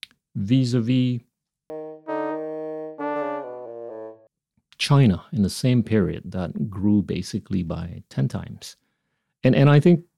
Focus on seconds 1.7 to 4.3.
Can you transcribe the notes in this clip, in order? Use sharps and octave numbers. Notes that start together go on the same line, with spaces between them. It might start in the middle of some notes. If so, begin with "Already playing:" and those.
Already playing: D#3
D3 D#4
D#3
D3 D4
D3
C#3
B2
A#2
A2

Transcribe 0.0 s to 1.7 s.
vis-a-vis